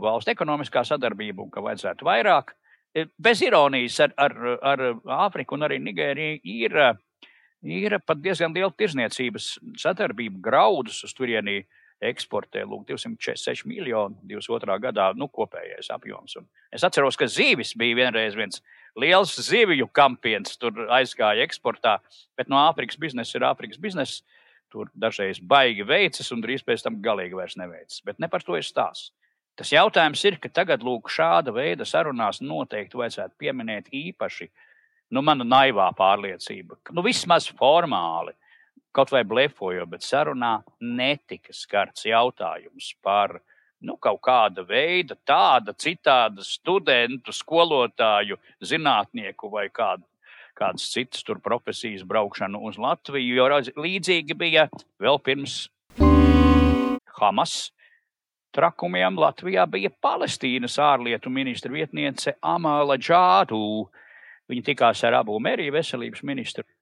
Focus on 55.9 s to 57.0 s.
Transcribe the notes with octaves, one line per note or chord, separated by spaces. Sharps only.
D#2 B3 C#4 D4 G4 C6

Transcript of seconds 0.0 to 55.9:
valstu ekonomiskā sadarbība un ka vajadzētu vairāk. E, bez ironijas ar, ar, ar Āfriku un arī Nigēriju ir, ir pat diezgan liela tirzniecības sadarbība. Graudus uz turieni eksportē lūk, 246 miljonu 22. gadā nu, kopējais apjoms. Un es atceros, ka zīvis bija vienreiz viens liels zivju kampiens, tur aizgāja eksportā, bet no Āfrikas biznesa ir Āfrikas biznesa tur dažreiz baigi veicas, un drīz pēc tam galīgi vairs neveicas. Bet ne par to ir stāsts. Tas jautājums ir, ka tagad lūk, šāda veida sarunās noteikti vajadzētu pieminēt īpaši nu, mana naivā pārliecība, ka nu, vismaz formāli, kaut vai blefojot, bet sarunā netika skarts jautājums par nu, kaut kāda veida, tāda, citāda studentu, skolotāju, zinātnieku vai kādu kādas citas profesijas braukšanu uz Latviju, jo līdzīgi bija vēl pirms